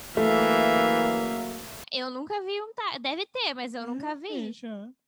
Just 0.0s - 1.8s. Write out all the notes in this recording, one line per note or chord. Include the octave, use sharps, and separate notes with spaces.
C#3 E3 F#3 A3 A#3 E5 F5